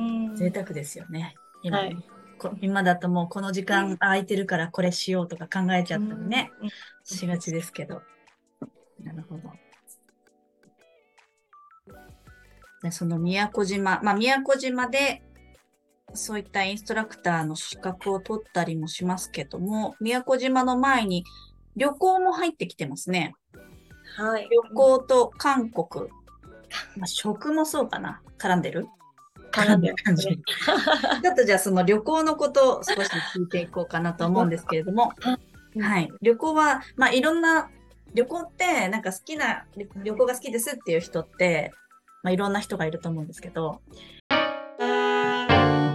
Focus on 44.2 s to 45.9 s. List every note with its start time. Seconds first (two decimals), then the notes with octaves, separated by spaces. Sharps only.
44.31 C#4 D#4 D5
44.80 B3 G#4
45.49 D3 A#3 D4 F#4 C5 D5 G5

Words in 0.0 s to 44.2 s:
贅沢ですよね。今、はい、今だともうこの時間空いてるからこれしようとか考えちゃったりね、しがちですけど。なるほど。でその宮古島、まあ宮古島でそういったインストラクターの資格を取ったりもしますけども、宮古島の前に旅行も入ってきてますね。はい。旅行と韓国。まあ、食もそうかな絡んでる？絡んでる感じ。ちょっとじゃあその旅行のことを少し聞いていこうかなと思うんですけれども、はい。旅行は、まあいろんな、旅行ってなんか好きな、旅行が好きですっていう人って、まあいろんな人がいると思うんですけど、